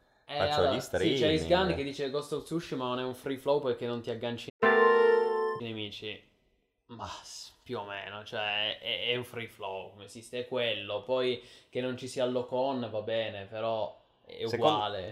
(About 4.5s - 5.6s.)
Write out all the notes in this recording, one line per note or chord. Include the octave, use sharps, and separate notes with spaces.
A3 B3 F#4 G4 A4 A#4 C6 A6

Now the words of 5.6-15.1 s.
i nemici. Ma più o meno, cioè è, è un free flow, come esiste, quello. Poi che non ci sia il lock-on va bene, però è Secondo- uguale.